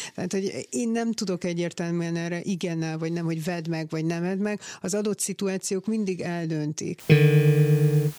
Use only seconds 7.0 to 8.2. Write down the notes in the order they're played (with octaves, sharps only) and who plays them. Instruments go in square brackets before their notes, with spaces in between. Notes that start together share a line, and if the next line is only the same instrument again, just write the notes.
[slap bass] D3 D#3